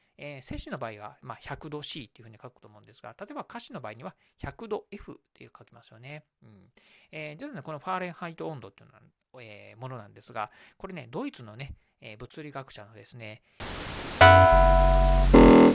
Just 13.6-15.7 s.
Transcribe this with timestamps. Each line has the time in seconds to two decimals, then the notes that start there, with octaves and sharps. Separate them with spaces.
14.21 F#2 E5 F#5 B5
14.52 F#1
15.33 E1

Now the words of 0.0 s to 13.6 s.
えー、摂氏の場合は、まあ、100度 C っていうふうに書くと思うんですが、例えば華氏の場合には100度 F っていう書きますよね。うん。えー、実はね、このファーレンハイト温度っていうのは、えー、ものなんですが、これね、ドイツのね、えー、物理学者のですね、